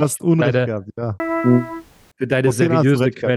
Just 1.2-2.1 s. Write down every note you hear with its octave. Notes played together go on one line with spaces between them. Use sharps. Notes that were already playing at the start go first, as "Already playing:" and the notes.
Already playing: E4
B2